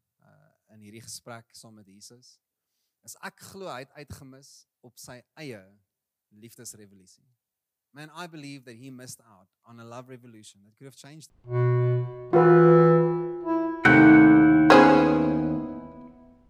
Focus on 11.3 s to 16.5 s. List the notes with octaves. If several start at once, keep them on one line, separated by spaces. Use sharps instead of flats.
B2
E3 F4 F#4 B4
E4
D#2 C3 A3 E4 F#5 G5
B3 C#4 G#4 B4 C5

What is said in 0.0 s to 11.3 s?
uh in hierdie gesprek saam met Jesus. Is ek glo hy het uitgemis op sy eie liefdesrevolusie. Man, I believe that he missed out on a love revolution that could have changed